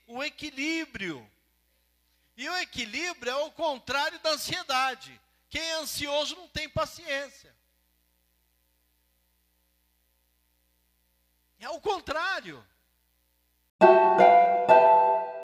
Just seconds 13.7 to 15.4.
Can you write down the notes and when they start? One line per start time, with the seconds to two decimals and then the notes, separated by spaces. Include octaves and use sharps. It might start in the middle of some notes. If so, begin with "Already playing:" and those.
13.81 F#4 G4 E5 A5
14.18 B4 F5 G5
14.69 G4 B4 E5 A5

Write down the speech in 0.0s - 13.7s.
O equilíbrio. E o equilíbrio é o contrário da ansiedade. Quem é ansioso não tem paciência. É o contrário.